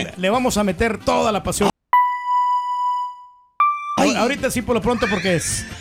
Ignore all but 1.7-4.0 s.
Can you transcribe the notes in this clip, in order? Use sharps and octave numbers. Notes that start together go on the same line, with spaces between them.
B5
D6